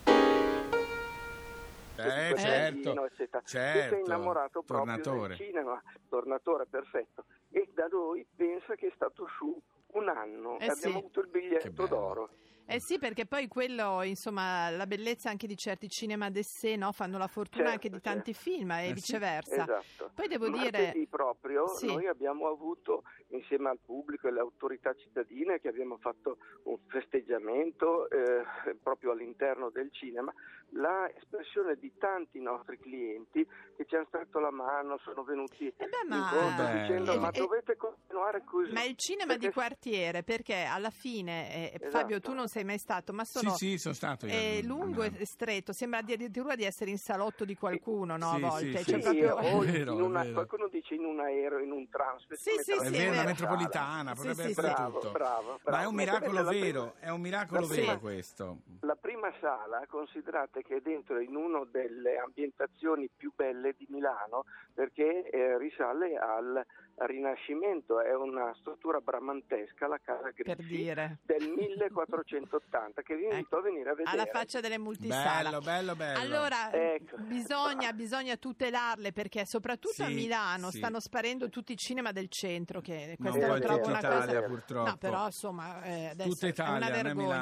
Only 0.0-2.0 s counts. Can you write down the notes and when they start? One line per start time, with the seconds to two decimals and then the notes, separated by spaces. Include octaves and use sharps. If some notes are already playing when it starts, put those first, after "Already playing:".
0.07 A#3 C#4 D#4 G4 G#4 B4
0.73 A#4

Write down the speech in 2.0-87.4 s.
certo, certo, eccetera, certo. è innamorato proprio Tornatore. del cinema, tornatore perfetto. E da noi pensa che è stato su un anno Eh e abbiamo sì. avuto il biglietto d'oro. Eh sì, perché poi quello, insomma, la bellezza anche di certi cinema d'essè, no? Fanno la fortuna Certo, anche di tanti certo. film e Eh sì, viceversa. Esatto. Poi devo Martedì dire... proprio Sì. noi abbiamo avuto insieme al pubblico e alle autorità cittadine che abbiamo fatto un festeggiamento eh, proprio all'interno del cinema, la espressione di tanti nostri clienti che ci hanno stretto la mano, sono venuti Eh beh, ma- Bello. dicendo Eh, ma eh, dovete continuare così. Ma il cinema di Perché- quartiere, perché alla fine, eh, Esatto. Fabio, tu non sei mai stato, ma sono Sì, sì, sono stato io. è lungo e stretto, sembra addirittura di essere in salotto di qualcuno, no? Sì, a volte. sì, Cioè, proprio- o È in vero, una- qualcuno dice in un aereo, in un tram. Sì, sì, È sì, vero, è una metropolitana, Sì, potrebbe sì, essere sì. Bravo, tutto. bravo, Ma è bravo. un miracolo vero, prima- è un miracolo la vero questo. La prima sala, considerate che è dentro in una delle ambientazioni più belle di Milano perché eh, risale al Rinascimento, è una struttura bramantesca, la Casa Griffi, dire. del 1480 che vi invito a venire a vedere. alla faccia delle multisala. Bello, bello, bello. Allora, Ecco. bisogna, bisogna tutelarle perché soprattutto a Sì, Milano sì. stanno sparendo tutti i cinema del centro, che Non questa lo trovo tutta una Italia, cosa... purtroppo. No, però insomma, eh, adesso Tutta è Italia, una non è vergogna.